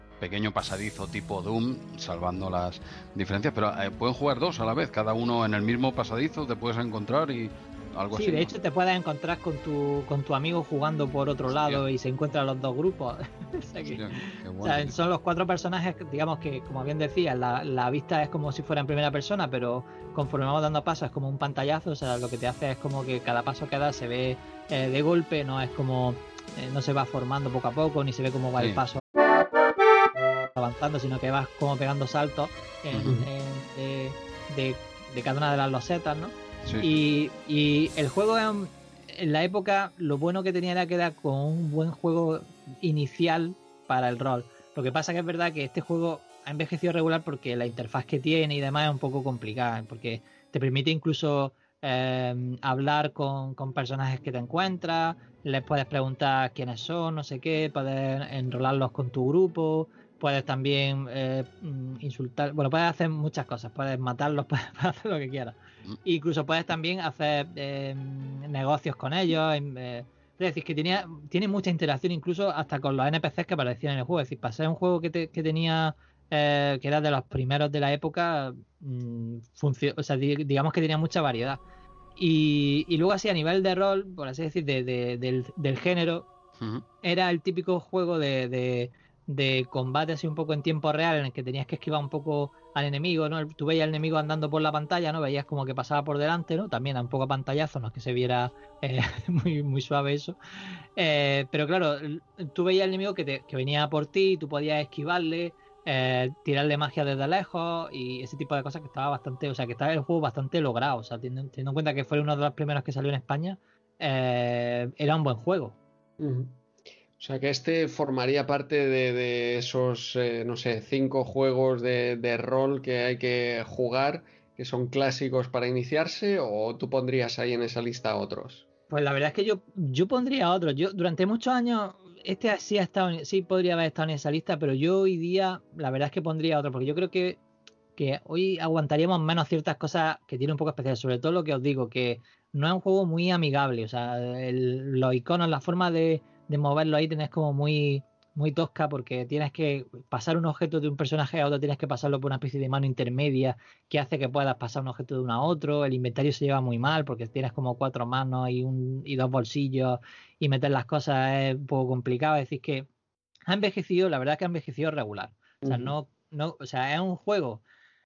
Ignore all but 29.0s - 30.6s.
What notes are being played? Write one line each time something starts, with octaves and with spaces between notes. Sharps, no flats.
F3 A3 C4 D4 F#4 D5
C4 D#4 A#4 D5
G4 A4 G5 D6
C3 E5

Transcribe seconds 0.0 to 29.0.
pequeño pasadizo tipo Doom, salvando las diferencias, pero eh, pueden jugar dos a la vez, cada uno en el mismo pasadizo, te puedes encontrar y algo sí, así. de hecho te puedes encontrar con tu, con tu amigo jugando por otro lado y se encuentran los dos grupos. o sea, son los cuatro personajes, digamos que, como bien decía, la, la, vista es como si fuera en primera persona, pero conforme vamos dando pasos es como un pantallazo, o sea, lo que te hace es como que cada paso que das se ve eh, de golpe, no es como eh, no se va formando poco a poco, ni se ve cómo va el paso